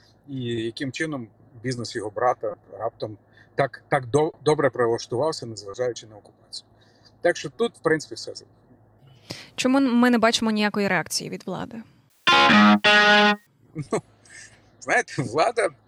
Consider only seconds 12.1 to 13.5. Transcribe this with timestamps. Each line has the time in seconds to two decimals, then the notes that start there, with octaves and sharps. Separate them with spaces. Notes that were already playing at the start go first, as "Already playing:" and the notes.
12.28 C#4 F4
12.49 D#2 G#2
12.85 G#3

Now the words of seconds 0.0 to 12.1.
і яким чином бізнес його брата раптом так, так до, добре прилаштувався, незважаючи на окупацію. Так що тут, в принципі, все. Чому ми не бачимо ніякої реакції від влади?